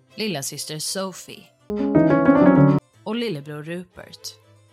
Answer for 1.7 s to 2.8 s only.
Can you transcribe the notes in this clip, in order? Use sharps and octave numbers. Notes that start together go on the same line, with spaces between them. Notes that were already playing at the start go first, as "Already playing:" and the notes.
Already playing: G#3
C#4
E3 D#4
E3 C#4
C4 C#4
D4
F#3 C#4
D3 C#4